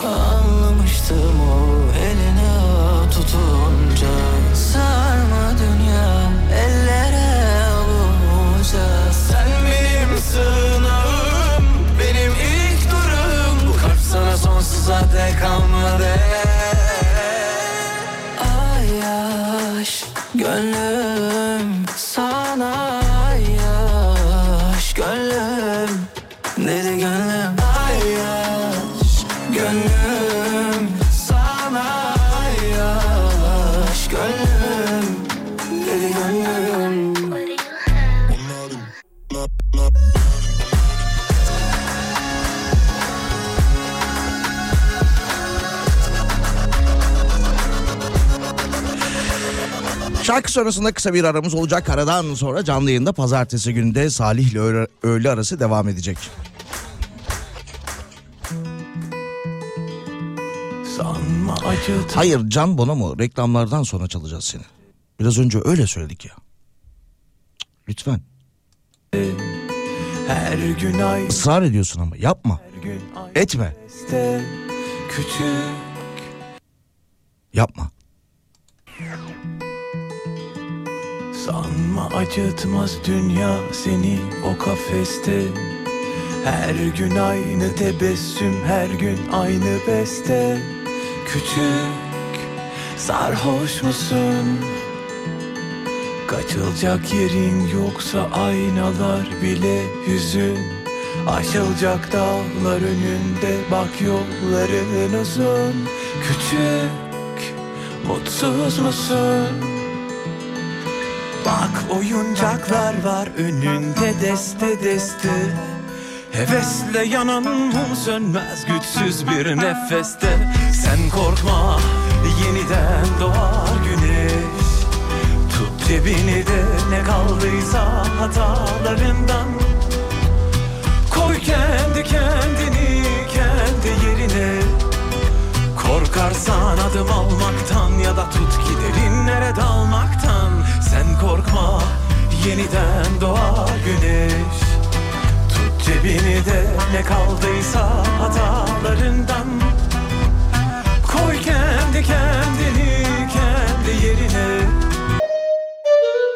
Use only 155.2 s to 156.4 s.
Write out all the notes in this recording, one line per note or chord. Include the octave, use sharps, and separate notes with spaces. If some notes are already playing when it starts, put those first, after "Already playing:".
Already playing: D#5
D5
A#4
B4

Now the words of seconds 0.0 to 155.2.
Anlamıştım o eline tutunca Sarma dünya ellere sonsuza dek kalmadı. Ay yaş gönlüm sana Şarkı sonrasında kısa bir aramız olacak. Aradan sonra canlı yayında pazartesi günde Salih ile öğle, öğle arası devam edecek. Hayır Can Bonomo reklamlardan sonra çalacağız seni. Biraz önce öyle söyledik ya. Lütfen. Her gün ay Israr ediyorsun ama yapma. Etme. Küçük Yapma. Sanma acıtmaz dünya seni o kafeste Her gün aynı tebessüm her gün aynı beste Küçük sarhoş musun? Kaçılacak yerin yoksa aynalar bile hüzün Aşılacak dağlar önünde bak yolların uzun Küçük mutsuz musun? Bak oyuncaklar var önünde deste deste. Hevesle yanan mum sönmez güçsüz bir nefeste. Sen korkma yeniden doğar güneş. Tut cebini de ne kaldıysa hatalarından. Koy kendi kendini kendi yerine Korkarsan adım almaktan ya da tut ki derinlere dalmaktan. Sen korkma yeniden doğar güneş. Tut cebini de ne kaldıysa hatalarından. Koy kendi kendini kendi yerine.